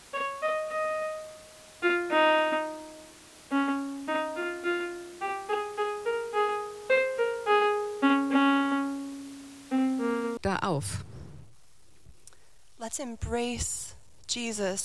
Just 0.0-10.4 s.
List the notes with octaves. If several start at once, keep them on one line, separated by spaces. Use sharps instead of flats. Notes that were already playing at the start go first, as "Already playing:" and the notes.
C#5
D#5
D#5
F4
D#4
C#4
D#4
F4
F4
G4
G#4
G#4
A#4
G#4
C5
A#4
G#4
C#4
C#4
C4
A#3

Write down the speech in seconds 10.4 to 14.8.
da auf. Let's embrace Jesus